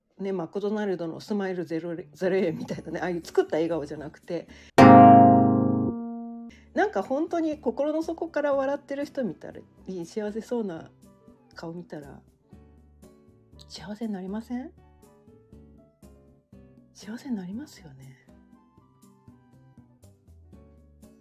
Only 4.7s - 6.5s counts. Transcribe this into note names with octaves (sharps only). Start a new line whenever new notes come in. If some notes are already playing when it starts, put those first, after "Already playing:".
G#2 C3 A#3 C4